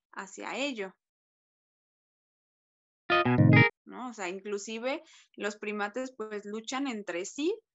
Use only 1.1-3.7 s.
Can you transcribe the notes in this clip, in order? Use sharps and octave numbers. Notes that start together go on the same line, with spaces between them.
F4 D#5
B2 G#5
F2 A2 C3 D#3
G#4 A#4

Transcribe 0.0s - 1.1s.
hacia ello,